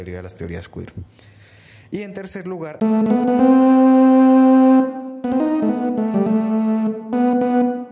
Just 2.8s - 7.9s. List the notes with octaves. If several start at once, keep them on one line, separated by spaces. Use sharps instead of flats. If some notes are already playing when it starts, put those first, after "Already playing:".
A3
A3
B3
B3
C4
B3
C4
D#4
A3
B3
A3
G3
A3
B3
B3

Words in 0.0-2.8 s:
deriva de las teorías queer. Y en tercer lugar,